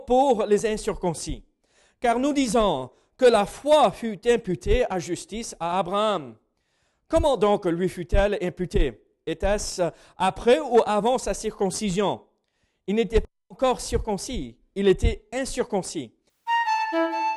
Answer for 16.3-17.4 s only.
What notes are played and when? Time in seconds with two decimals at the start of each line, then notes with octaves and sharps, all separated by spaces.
16.47 A#5
16.66 A5
16.92 E4
17.11 A5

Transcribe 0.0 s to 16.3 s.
pour les incirconcis? Car nous disons que la foi fut imputée à justice à Abraham. Comment donc lui fut-elle imputée? Était-ce après ou avant sa circoncision? Il n'était encore circoncis, il était incirconcis.